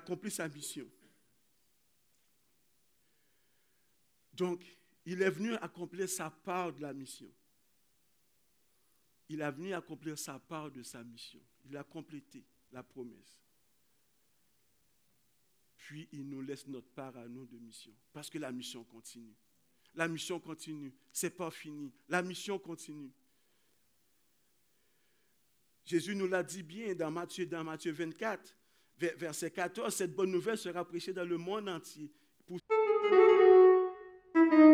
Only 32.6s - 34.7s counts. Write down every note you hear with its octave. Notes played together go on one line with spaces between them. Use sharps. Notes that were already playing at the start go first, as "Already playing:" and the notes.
A4
G#4
G#4
F#4
A4
G#4
F#4
E4
D#4